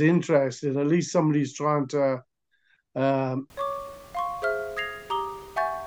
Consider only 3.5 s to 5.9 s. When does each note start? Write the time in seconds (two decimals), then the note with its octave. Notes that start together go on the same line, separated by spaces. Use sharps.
3.57 C#5 C#6 D6
4.15 F5 C6 C#6
4.42 G#4 C5 E5 F6
4.77 D#6 G#6 A#6 C7 F7
5.10 G4 A#5 D6 D#6 G7
5.56 E5 F#5 G#5 C#6 G6 A6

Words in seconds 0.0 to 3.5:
interesting. At least somebody's trying to um,